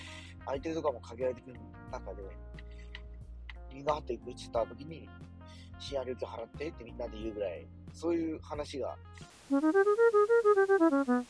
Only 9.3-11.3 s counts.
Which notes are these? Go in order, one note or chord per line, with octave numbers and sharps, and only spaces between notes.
C#4
D#4
G4
G#4
A#4
G#4
A#4
G#4
G4
G4
E4
C#4
B3